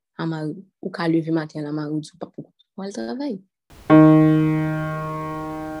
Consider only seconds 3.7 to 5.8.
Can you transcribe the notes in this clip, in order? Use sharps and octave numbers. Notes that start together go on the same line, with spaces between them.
D#3